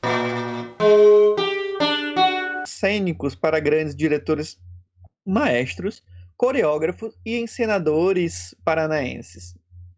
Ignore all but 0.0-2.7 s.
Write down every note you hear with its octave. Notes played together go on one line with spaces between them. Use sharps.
A#2
G#3
G4
D4
F#4